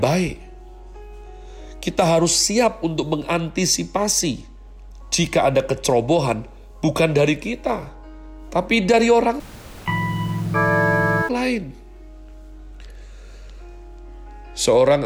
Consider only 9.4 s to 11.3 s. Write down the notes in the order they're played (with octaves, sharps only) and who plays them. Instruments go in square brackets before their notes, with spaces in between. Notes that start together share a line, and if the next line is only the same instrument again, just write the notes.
[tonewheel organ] A2 D#3 F3 [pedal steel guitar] B5
[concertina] E4 A4 [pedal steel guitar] D5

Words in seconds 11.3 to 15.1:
lain. Seorang